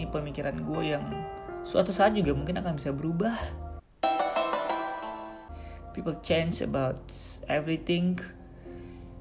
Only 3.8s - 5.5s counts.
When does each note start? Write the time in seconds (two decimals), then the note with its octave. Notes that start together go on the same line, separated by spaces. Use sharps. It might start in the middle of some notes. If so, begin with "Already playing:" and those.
4.03 E3 E5 G5
4.19 D5 F#5
4.36 E3 C5 E5
4.53 B4 D5
4.69 E4 G5 B5
5.02 A3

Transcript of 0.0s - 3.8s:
pemikiran gue yang suatu saat juga mungkin akan bisa berubah.